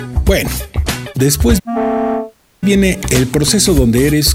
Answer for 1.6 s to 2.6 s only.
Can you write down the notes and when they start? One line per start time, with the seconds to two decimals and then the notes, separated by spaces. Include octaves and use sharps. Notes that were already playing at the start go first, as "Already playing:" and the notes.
1.66 A#3
1.70 C4
1.74 A3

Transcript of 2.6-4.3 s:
viene el proceso donde eres